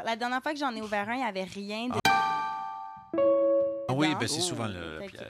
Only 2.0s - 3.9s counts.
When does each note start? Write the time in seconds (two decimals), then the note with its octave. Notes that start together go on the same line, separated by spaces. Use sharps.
2.05 G5 A5 D6
3.14 E4 C#5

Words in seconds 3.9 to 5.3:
Ah oui, ben c'est souvent le piège.